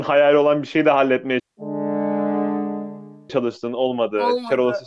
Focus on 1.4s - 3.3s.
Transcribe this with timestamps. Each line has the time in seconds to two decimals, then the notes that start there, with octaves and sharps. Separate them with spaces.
1.60 D3 G#3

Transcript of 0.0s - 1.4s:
hayali olan bir şeyi de halletmeye